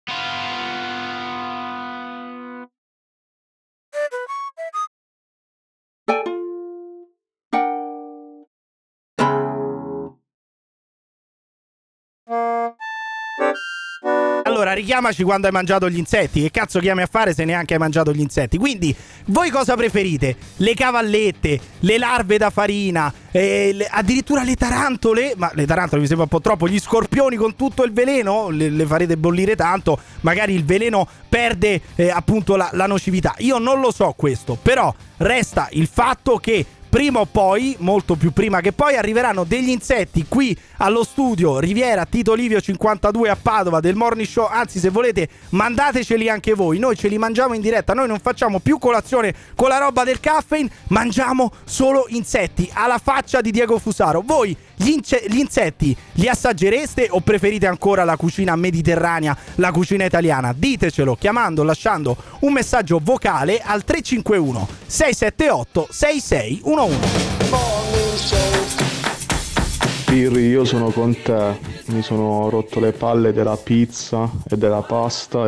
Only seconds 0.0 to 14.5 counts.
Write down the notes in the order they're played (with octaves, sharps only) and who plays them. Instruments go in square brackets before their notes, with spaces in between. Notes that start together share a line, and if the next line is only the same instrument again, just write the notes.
[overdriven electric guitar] B3 F4
[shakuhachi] D5
B4
C#6
E5
D#6
[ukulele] A4 D5 G5 G#5
F4
D4 A#4 F#5 G5
[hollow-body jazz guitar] E2 C#3 G#3 E5 G5 B5
[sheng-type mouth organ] A#3
A5
C4 D4 G4 A4 C#5
F6 G6
B3 D4 F#4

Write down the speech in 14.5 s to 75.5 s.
allora richiamaci quando hai mangiato gli insetti. Che cazzo chiami a fare se neanche hai mangiato gli insetti? Quindi, voi cosa preferite? Le cavallette, le larve da farina, eh, le- addirittura le tarantole? Ma le tarantole mi sembra un po' troppo. Gli scorpioni con tutto il veleno? Le, le farete bollire tanto. Magari il veleno perde eh, appunto la, la nocività. Io non lo so questo, però resta il fatto che prima o poi, molto più prima che poi, arriveranno degli insetti qui allo studio Riviera Tito Livio 52 a Padova del Morning Show. Anzi, se volete, mandateceli anche voi. Noi ce li mangiamo in diretta. Noi non facciamo più colazione con la roba del caffeine, mangiamo solo insetti alla faccia di Diego Fusaro. Voi gli, ince- gli insetti li assaggereste o preferite ancora la cucina mediterranea, la cucina italiana? Ditecelo chiamando, lasciando un messaggio vocale al 351 678 6611. Pirri, io sono con te, mi sono rotto le palle della pizza e della pasta